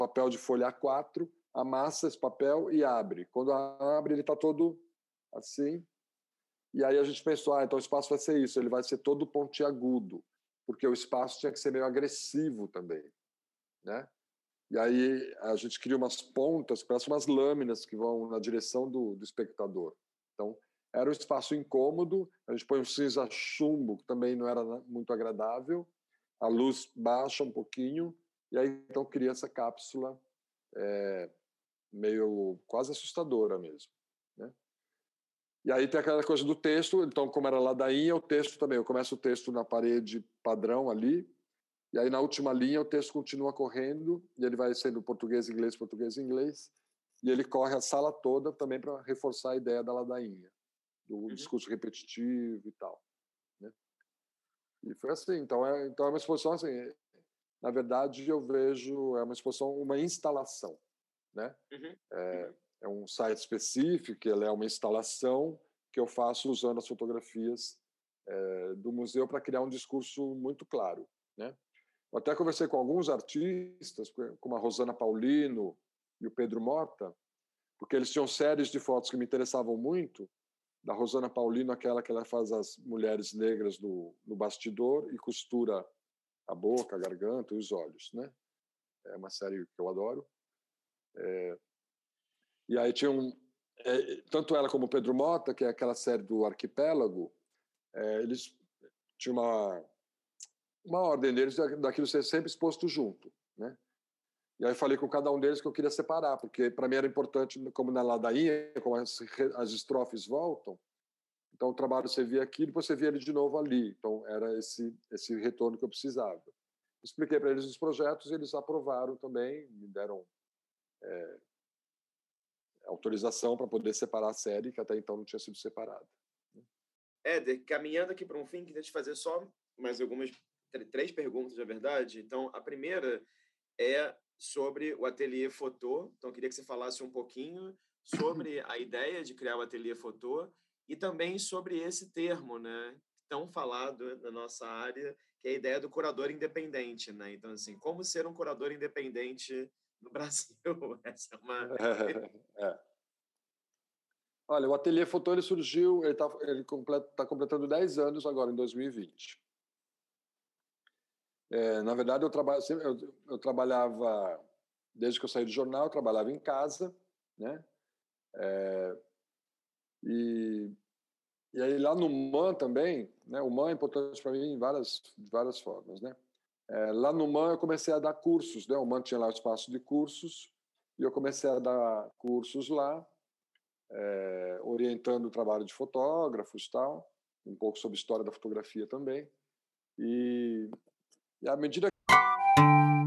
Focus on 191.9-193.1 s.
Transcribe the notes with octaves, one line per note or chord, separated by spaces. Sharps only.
F#5 B5 C6 D6
G5
D3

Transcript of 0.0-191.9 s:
papel de folha A4, amassa esse papel e abre. Quando abre ele está todo assim. E aí a gente pensou, ah, então o espaço vai ser isso, ele vai ser todo pontiagudo, porque o espaço tinha que ser meio agressivo também, né? E aí a gente cria umas pontas, parece umas lâminas que vão na direção do, do espectador. Então, era um espaço incômodo, a gente põe um cinza chumbo, que também não era muito agradável, a luz baixa um pouquinho, e aí então cria essa cápsula é, meio quase assustadora mesmo. E aí tem aquela coisa do texto, então como era ladainha, o texto também, eu começo o texto na parede padrão ali, e aí, na última linha, o texto continua correndo, e ele vai sendo português, inglês, português, inglês, e ele corre a sala toda também para reforçar a ideia da ladainha, do uhum. discurso repetitivo e tal. Né? E foi assim. Então é, então é uma exposição assim. Na verdade, eu vejo é uma exposição, uma instalação, né? Uhum. É, uhum. É um site específico, ele é uma instalação que eu faço usando as fotografias é, do museu para criar um discurso muito claro, né? Eu até conversei com alguns artistas, como a Rosana Paulino e o Pedro Mota, porque eles tinham séries de fotos que me interessavam muito. Da Rosana Paulino, aquela que ela faz as mulheres negras no, no bastidor e costura a boca, a garganta e os olhos, né? É uma série que eu adoro. É... E aí tinha um, é, tanto ela como o Pedro Mota, que é aquela série do Arquipélago, é, eles tinham uma uma ordem deles daquilo ser sempre exposto junto, né? E aí falei com cada um deles que eu queria separar, porque para mim era importante, como na ladainha, como as, as estrofes voltam, então o trabalho você via aqui, depois você via ele de novo ali. Então era esse esse retorno que eu precisava. Expliquei para eles os projetos, eles aprovaram também, me deram é, autorização para poder separar a série, que até então não tinha sido separada. Éder, caminhando aqui para um fim, queria te fazer só mais algumas três perguntas, na verdade. Então, a primeira é sobre o Ateliê Fotô. Então, queria que você falasse um pouquinho sobre a ideia de criar o Ateliê Fotô e também sobre esse termo, né, tão falado na nossa área, que é a ideia do curador independente, né? Então, assim, como ser um curador independente no Brasil? Essa é uma... é. Olha, o Ateliê Fotô ele surgiu, ele está ele completa, tá completando 10 anos agora, em 2020. É, na verdade, eu, traba, eu, eu, trabalhava, desde que eu saí do jornal, eu trabalhava em casa, né? É, e, e aí lá no MAN também, né? O MAN é importante para mim em várias, várias formas, né? É, lá no MAN eu comecei a dar cursos, né? O MAN tinha lá o espaço de cursos e eu comecei a dar cursos lá, é, orientando o trabalho de fotógrafos tal, um pouco sobre história da fotografia também. E e à medida